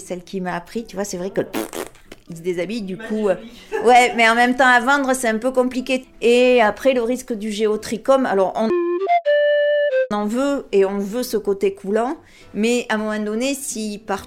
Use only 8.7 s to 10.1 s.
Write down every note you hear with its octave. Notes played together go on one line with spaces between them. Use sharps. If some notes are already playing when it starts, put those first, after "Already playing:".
Already playing: F4
G4
F5
D5
C5